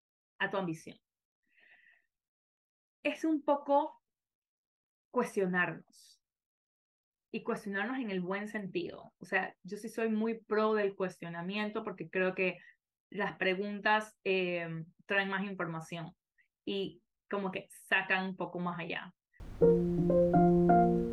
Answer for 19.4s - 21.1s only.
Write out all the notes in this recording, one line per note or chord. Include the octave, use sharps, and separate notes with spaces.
F3 A#4
F3
C5
F3 F5
A#3 F5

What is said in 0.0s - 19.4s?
a tu ambición. Es un poco cuestionarnos. Y cuestionarnos en el buen sentido. O sea, yo sí soy muy pro del cuestionamiento porque creo que las preguntas eh, traen más información y como que sacan un poco más allá.